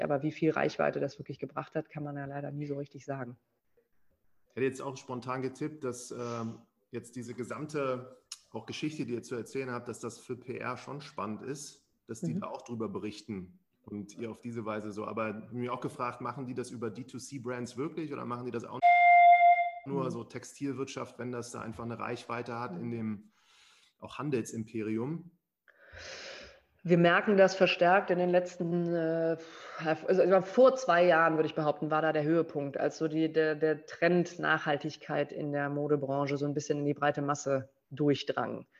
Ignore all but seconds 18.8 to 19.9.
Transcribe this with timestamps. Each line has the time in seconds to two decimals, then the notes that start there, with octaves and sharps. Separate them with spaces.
18.82 F5